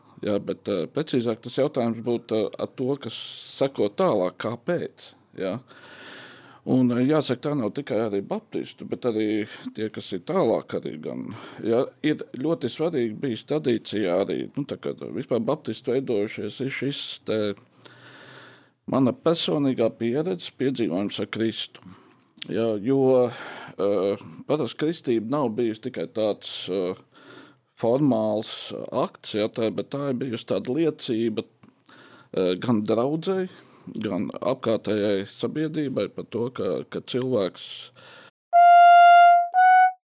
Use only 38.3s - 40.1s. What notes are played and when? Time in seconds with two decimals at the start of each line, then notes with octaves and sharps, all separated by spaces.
38.54 F5
39.56 F#5